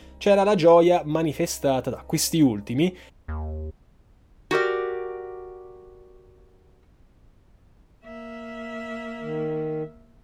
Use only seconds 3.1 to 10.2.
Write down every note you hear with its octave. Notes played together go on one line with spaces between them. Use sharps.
D#2
F#4 G4 A#4 D5
A#3 E5
D#3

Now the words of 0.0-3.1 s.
c'era la gioia manifestata da questi ultimi